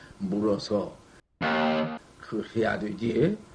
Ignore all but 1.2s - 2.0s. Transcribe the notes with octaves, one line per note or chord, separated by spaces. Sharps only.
D#2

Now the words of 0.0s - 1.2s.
물어서